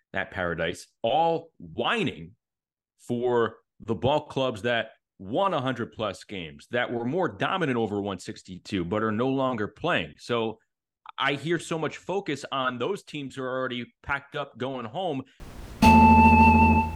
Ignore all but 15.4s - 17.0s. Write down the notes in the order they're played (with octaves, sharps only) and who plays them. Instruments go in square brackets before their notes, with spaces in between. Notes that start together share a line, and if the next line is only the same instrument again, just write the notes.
[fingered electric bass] E2 A3 A#3 [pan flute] A5